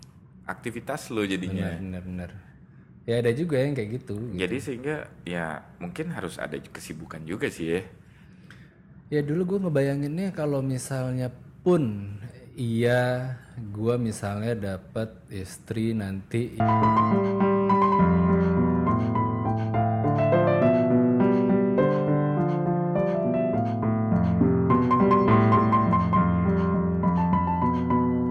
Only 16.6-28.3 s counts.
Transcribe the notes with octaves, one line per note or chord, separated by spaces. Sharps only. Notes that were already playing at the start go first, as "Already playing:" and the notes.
Already playing: A2 F5
B5
A2 B5
C6
G3
G3
G3 B5
C6
B5
F2
G3
B2
A2 C6
A2 B5
A2 G5
A2 F5
D3 F5
E5
F3 C5
D5
B2 E5
B2
G3
G3
D3 C5
D3
F3
F3
G3 D5
E5
B2
E5
A2 F5
A2
F2
C3
B2 C6
C6
G3
C6
A2 C6
C6
A2
C6
F2
C6
F2 C6
G3
F2
F2 B5
A5
F2 B5
A5
B2 B5
B2 B5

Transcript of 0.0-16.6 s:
aktivitas lo jadinya. benar benar ya ada juga yang kayak gitu Jadi sehingga ya mungkin harus ada kesibukan juga sih ya. Ya dulu gue ngebayanginnya kalau misalnya pun iya gue misalnya dapat istri nanti